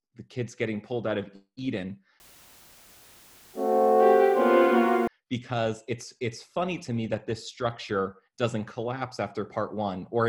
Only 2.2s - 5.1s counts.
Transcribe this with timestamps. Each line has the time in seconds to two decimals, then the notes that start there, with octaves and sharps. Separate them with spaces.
3.57 A3 C4 F#4
4.01 G4
4.36 A#3 B3 C#4 F4 C5
4.71 A#3 F#4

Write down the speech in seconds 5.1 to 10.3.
because it's it's funny to me that this structure doesn't collapse after part one or